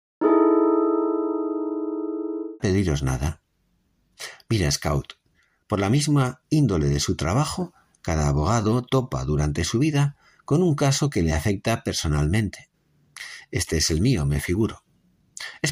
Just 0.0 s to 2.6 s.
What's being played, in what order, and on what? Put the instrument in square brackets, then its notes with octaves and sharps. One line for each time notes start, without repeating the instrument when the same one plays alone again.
[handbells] D#4 E4 G#4 A4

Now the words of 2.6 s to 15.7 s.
pediros nada. Mira, Scout, por la misma índole de su trabajo, cada abogado topa durante su vida con un caso que le afecta personalmente. Este es el mío, me figuro. Es